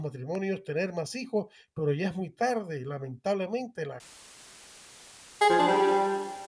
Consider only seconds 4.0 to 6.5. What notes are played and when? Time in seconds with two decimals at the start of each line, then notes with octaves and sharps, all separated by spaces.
5.41 G#4
5.50 F3
5.59 D4
5.67 G3